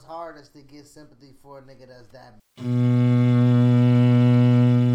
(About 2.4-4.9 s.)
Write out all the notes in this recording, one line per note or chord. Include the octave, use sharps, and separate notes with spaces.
B2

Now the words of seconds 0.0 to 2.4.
hard is to get sympathy for a nigga that's that